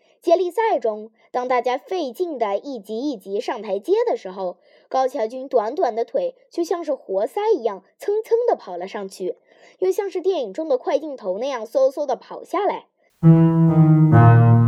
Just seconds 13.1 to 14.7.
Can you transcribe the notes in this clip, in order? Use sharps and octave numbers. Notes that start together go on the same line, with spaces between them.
E3
D#3
A#2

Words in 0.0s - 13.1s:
接力赛中，当大家费劲地一级一级上台阶的时候，高桥君短短的腿就像是活塞一样，蹭蹭地跑了上去，又像是电影中的快镜头那样嗖嗖地跑下来。